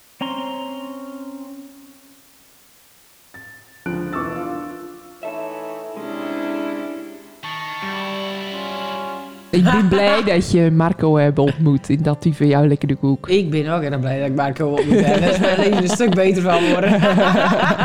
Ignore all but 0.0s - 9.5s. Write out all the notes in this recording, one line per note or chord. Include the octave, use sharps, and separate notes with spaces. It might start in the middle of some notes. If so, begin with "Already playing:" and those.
C4 C#4 A#5 C6
A6
C#2 D3 F3 F#6 D7
E1 E3 C#6 D6 E6 A6
D4 F4
E3 D#4 A4 C#5 E5
C3 G#3 C#4 D4 E4
D#3 A5 C#6
F#2 G3 E4
C#4 F4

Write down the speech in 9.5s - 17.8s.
Ik ben blij dat je Marco hebt ontmoet en dat hij voor jou lekker de koek. Ik ben ook erg blij dat ik Marco op moet hebben. Daar is mijn leven een stuk beter van worden.